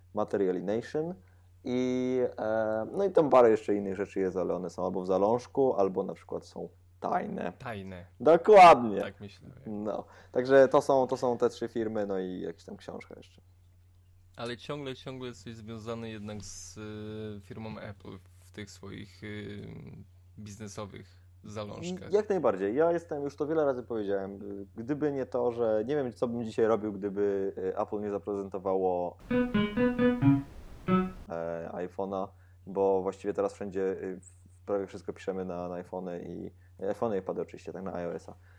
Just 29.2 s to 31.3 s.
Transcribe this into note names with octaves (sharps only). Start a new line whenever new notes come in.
B3
G#3
B3
B3
C#3
F#3